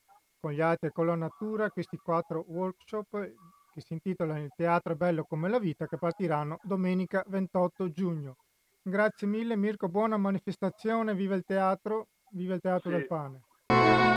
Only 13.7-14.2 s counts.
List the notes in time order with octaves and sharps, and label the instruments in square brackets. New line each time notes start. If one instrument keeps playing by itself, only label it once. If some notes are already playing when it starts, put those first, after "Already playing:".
Already playing: [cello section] B2 A3 E4 A4 C5 [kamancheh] F#4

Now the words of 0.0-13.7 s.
con gli altri e con la natura, questi quattro workshop che si intitolano Il teatro è bello come la vita, che partiranno domenica 28 giugno. Grazie mille Mirko, buona manifestazione, viva il teatro, viva il teatro sì. del pane.